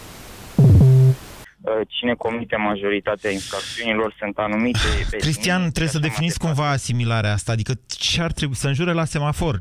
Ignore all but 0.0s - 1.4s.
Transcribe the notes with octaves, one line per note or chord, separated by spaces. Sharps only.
C3
B2
F#2
F2
C3